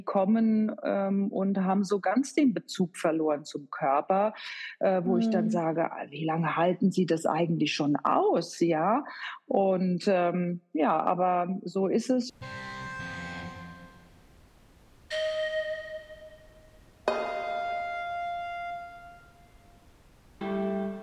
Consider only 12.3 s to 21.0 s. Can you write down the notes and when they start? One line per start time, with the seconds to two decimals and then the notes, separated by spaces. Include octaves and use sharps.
12.42 C3 G3 C5
13.00 F2 B3
15.11 D#5
17.08 D#5 F5
20.41 G3 A3 E4 G4